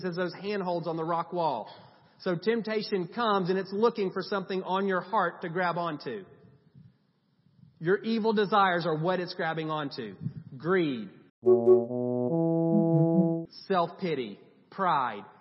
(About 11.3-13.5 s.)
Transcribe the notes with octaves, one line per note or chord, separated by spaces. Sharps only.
A#2 F#4
F#4
B2
E3
G#3
D#3
F#3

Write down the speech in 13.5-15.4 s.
self-pity, pride,